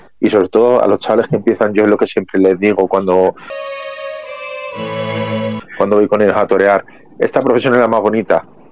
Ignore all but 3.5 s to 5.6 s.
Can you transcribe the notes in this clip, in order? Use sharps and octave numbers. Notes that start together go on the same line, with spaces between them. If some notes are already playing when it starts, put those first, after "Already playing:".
Already playing: C#5 D#5
C5 D5
A2 E3 A3 B4 C#5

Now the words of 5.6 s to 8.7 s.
cuando voy con ellos a torear, esta profesión es la más bonita,